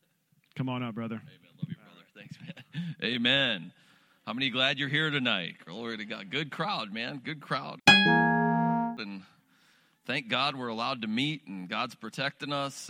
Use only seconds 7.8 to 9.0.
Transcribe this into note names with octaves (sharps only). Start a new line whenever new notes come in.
G3 G#5
E3 A#3 G#4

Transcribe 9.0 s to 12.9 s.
And thank God we're allowed to meet and God's protecting us.